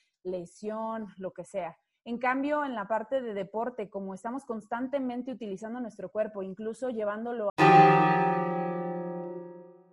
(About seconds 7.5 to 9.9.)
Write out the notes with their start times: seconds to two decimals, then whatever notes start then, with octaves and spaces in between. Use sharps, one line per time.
7.58 D#3 F3 F#3 G4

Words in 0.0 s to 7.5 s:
lesión, lo que sea. En cambio, en la parte de deporte, como estamos constantemente utilizando nuestro cuerpo, incluso llevándolo